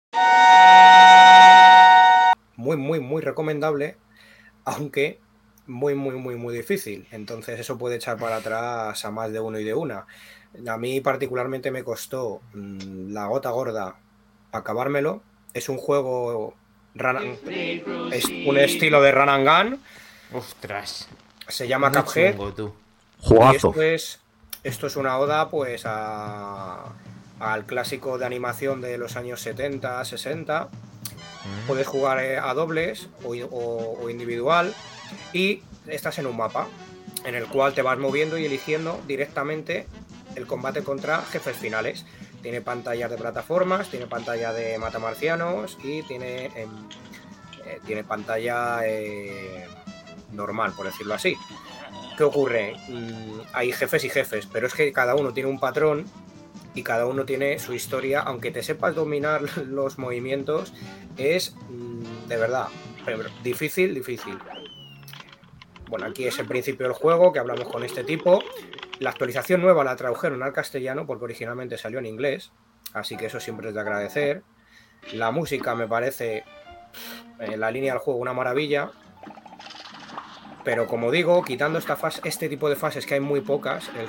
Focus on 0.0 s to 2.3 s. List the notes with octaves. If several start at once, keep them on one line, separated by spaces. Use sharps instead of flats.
F#5 A#5